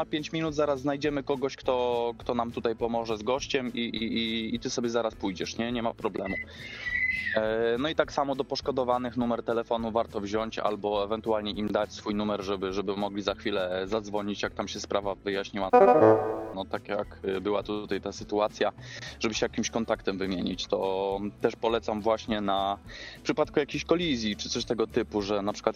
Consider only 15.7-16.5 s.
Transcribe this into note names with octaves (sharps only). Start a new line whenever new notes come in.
B3
G3
B3
D#3
A2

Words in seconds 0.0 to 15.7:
5 minut, zaraz znajdziemy kogoś, kto, kto nam tutaj pomoże z gościem i, i, i- i ty sobie zaraz pójdziesz, nie? Nie ma problemu. E, No i tak samo do poszkodowanych numer telefonu warto wziąć albo ewentualnie im dać swój numer, żeby, żeby mogli za chwilę zadzwonić, jak tam się sprawa wyjaśniła,